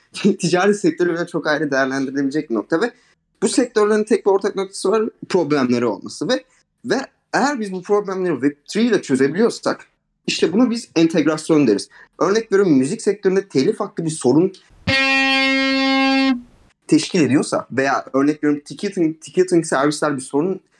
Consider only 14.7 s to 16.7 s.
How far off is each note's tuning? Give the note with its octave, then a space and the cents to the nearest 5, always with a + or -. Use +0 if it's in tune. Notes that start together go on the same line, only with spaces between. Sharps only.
C4 +45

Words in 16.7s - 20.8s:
teşkil ediyorsa veya örnek veriyorum ticketing, ticketing servisler bir sorun